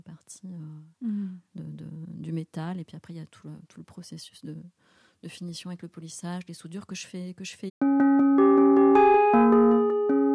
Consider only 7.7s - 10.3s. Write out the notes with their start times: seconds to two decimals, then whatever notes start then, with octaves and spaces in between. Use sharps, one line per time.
7.81 C#4
8.00 C#4
8.19 C#4
8.38 G4
8.58 C#4
8.77 G4
8.95 G#4 G#5
9.14 G#4
9.34 A#3
9.52 G#4
9.71 G#4
9.90 G#4
10.10 C#4